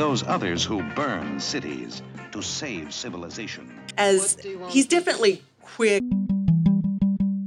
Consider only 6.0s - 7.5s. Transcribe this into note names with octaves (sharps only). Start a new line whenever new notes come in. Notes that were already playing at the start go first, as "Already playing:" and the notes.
Already playing: B3
G3
G3
E3
G3
G3
G3
G3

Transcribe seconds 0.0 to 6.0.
those others who burn cities to save civilization. as he's definitely queer